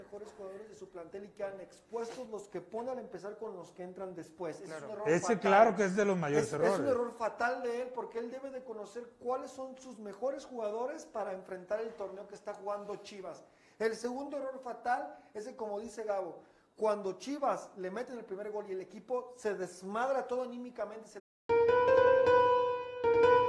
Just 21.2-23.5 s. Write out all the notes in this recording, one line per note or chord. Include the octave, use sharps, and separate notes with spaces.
A#4
B4
C5
B4
C5
B4
A#4
A#4
B4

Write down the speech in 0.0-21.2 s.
mejores jugadores de su plantel y quedan expuestos los que pone al empezar con los que entran después. Ese es un error Ese fatal. claro que es de los mayores Es, errores. es un error fatal de él porque él debe de conocer cuáles son sus mejores jugadores para enfrentar el torneo que está jugando Chivas. El segundo error fatal es que, como dice Gabo, cuando Chivas le meten el primer gol y el equipo se desmadra todo anímicamente, se